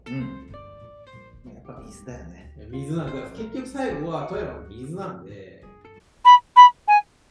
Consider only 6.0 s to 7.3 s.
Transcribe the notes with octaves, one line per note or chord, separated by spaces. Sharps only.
B5
B5
G#5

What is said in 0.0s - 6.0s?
うん。やっぱ水だよね。水なんで、結局最後は富山の水なんで、